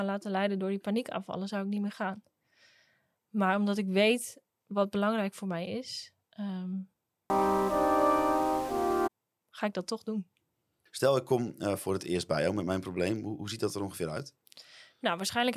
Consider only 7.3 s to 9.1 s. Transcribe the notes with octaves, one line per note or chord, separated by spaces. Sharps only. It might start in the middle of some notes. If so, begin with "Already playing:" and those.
Already playing: G3 C4 D#4 G4
C4 D4 D#4 G4 D5
A#3 D#4 F4 G4 F5